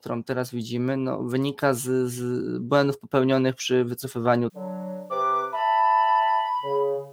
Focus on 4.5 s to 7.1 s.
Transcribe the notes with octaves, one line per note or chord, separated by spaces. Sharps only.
D3 F#3
C3 B4 D6
E5 A5 B5
C#3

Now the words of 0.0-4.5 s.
którą teraz widzimy, no, wynika z, z błędów popełnionych przy wycofywaniu